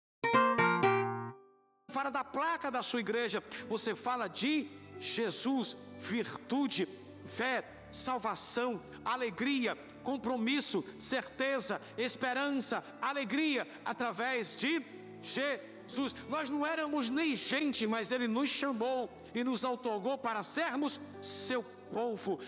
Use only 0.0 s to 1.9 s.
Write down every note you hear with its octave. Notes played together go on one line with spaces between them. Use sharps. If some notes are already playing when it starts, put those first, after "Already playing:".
A#4
A#3 C5
F3 A#4
A#2 G4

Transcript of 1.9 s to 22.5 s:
fala da placa da sua igreja, você fala de Jesus, virtude, fé, salvação, alegria, compromisso, certeza, esperança, alegria através de Jesus. Jesus. Nós não éramos nem gente, mas Ele nos chamou e nos outorgou para sermos seu povo,